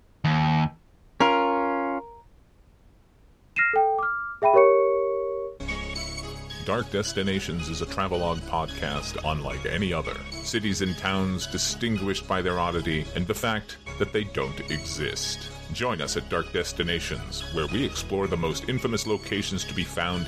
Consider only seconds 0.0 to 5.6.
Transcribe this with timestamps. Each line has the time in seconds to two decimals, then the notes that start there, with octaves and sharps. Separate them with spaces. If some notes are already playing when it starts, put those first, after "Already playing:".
0.25 D#2
1.20 C#4 F4 A#4
3.56 F6 A#6 C7 D#7 E7
3.73 A4 G5
3.99 D6 F6
4.42 G#4 E5 G5 B5 D#7
4.54 G4 A#4 C#5 C#6 C#7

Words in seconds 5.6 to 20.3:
Dark Destinations is a travelogue podcast unlike any other. Cities and towns distinguished by their oddity and the fact that they don't exist. Join us at Dark Destinations, where we explore the most infamous locations to be found